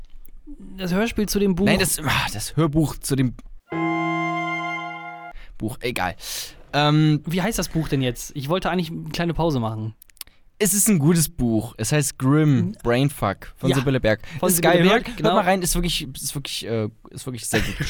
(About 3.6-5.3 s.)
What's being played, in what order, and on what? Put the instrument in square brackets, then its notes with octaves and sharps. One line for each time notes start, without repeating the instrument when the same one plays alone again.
[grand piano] E3 [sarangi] F5 [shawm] C6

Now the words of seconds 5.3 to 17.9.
Buch, egal. Ähm, wie heißt das Buch denn jetzt? Ich wollte eigentlich eine kleine Pause machen. Es ist ein gutes Buch. Es heißt Grimm, Brainfuck von Ja, Sibylle Berg. von ist Sibylle geil. Berg, hört, genau. hört mal rein, ist wirklich, ist wirklich, äh, ist wirklich sehr gut.